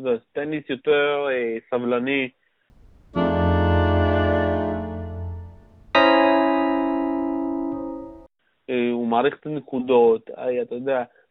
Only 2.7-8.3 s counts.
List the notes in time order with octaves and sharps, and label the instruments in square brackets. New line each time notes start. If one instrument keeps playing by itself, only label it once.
[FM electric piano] F2 [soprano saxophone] A3 [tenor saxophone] D4 [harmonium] D#4 F4 G#4
[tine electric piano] C#4 E4 C5 A#5 D#6 B6